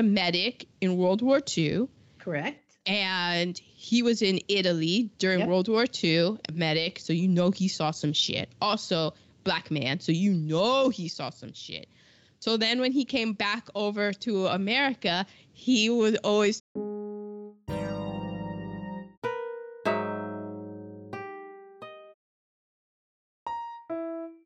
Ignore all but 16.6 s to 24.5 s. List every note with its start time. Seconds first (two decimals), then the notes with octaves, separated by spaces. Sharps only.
16.75 G#3
17.68 G#1 F3 G3 B4 D5 A#5
19.24 A#4 B4
19.85 G#2 F#3 D#4 E5
21.13 G4
21.82 D#5
23.47 A#5
23.90 E4